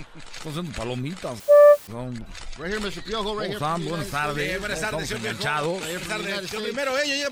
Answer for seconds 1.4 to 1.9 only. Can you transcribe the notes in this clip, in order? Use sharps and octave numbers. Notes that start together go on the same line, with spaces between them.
D5